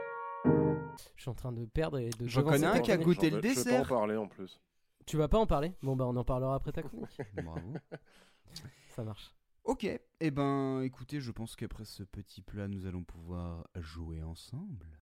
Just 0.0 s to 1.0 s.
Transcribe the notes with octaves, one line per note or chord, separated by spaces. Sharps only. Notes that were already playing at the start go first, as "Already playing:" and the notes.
Already playing: A#4 C#5
F2 C3 D#3 G#3 A#4